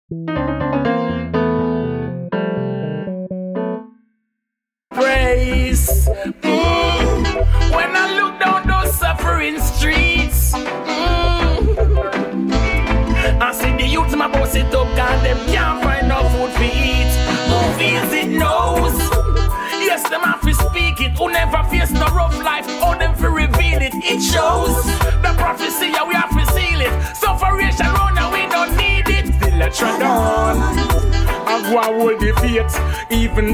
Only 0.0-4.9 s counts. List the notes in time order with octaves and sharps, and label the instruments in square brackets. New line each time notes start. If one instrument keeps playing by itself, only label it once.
[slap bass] E3
[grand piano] D#4
[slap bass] C#2 [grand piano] C4 D4
[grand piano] C#4 D#4
[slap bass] C#2 [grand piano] C4 D4
[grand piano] B3 C#4
[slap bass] E3 [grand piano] A#3 C4
[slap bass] E2
[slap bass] E3 [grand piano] A3 B3
[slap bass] E2
C3
F3
[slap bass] F3 [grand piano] G3 A3
[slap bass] C3
D#3
F#3
F#3
[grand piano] A3 B3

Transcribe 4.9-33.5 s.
praised. Mm. When I look down those suffering streets, mm. I see the youth my boss it up, God them can't find no food to eat. Who feels it knows. Yes, them have to speak it. Who never face no rough life, all them to reveal it. It shows the prophecy, yeah, we have to seal it. Sufferation run and we don't need And hold the faith, even